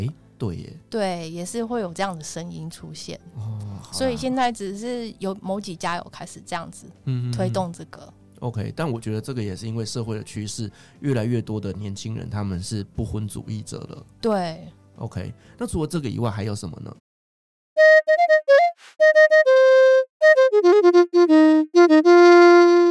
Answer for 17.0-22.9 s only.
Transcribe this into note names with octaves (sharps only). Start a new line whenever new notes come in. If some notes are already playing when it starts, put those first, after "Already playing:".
D#5
D#5
F5
D#5
C#5
F5
D#5
D#5
D#5
C5
D#5
C5
G#4
F4
G#4
F4
F4
F4
D#4
F4
D#4
F4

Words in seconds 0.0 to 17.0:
哎、欸。对耶，对，也是会有这样的声音出现哦。所以现在只是有某几家有开始这样子推动这个。嗯嗯嗯 OK，但我觉得这个也是因为社会的趋势，越来越多的年轻人他们是不婚主义者了。对，OK，那除了这个以外还有什么呢？